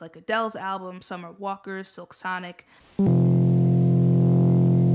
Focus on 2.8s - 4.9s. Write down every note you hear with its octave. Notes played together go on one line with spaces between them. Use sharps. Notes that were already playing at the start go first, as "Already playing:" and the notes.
G3
C3 F3